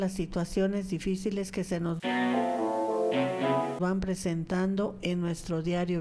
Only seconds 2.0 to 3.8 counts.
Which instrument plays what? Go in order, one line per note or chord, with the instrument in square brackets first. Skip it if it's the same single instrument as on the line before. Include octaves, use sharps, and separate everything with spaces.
[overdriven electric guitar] B2 [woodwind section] F#3
[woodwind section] A3 C4 F4 A4
A2
F3 A3
[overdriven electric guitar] C3 [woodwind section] F#3
[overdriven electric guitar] C#3 [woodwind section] B3 E4 G#4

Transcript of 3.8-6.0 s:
van presentando en nuestro diario